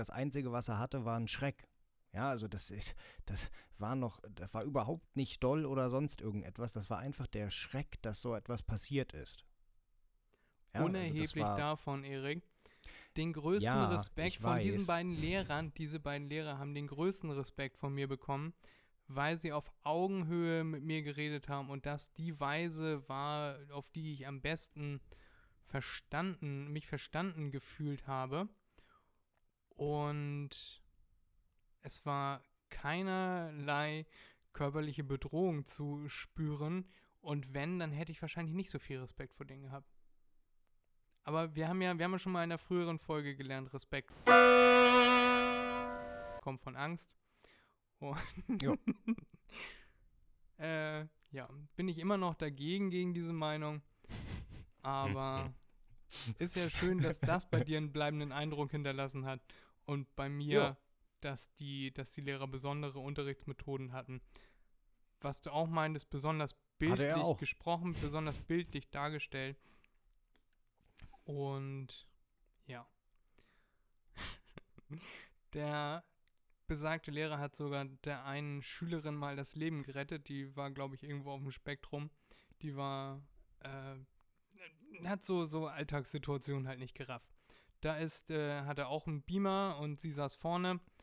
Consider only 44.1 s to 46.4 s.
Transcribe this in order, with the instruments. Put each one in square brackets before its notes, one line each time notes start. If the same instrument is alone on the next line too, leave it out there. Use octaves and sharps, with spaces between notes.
[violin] B3 [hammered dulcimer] B4 D5 F5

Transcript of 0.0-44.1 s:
Das Einzige, was er hatte, war ein Schreck. Ja, also das ist, das war noch, das war überhaupt nicht doll oder sonst irgendetwas. Das war einfach der Schreck, dass so etwas passiert ist. Ja, also Unerheblich also davon, Erik. Den größten ja, Respekt von weiß. diesen beiden Lehrern, diese beiden Lehrer haben den größten Respekt von mir bekommen, weil sie auf Augenhöhe mit mir geredet haben und das die Weise war, auf die ich am besten verstanden, mich verstanden gefühlt habe. Und es war keinerlei körperliche Bedrohung zu spüren. Und wenn, dann hätte ich wahrscheinlich nicht so viel Respekt vor denen gehabt. Aber wir haben ja, wir haben ja schon mal in einer früheren Folge gelernt, Respekt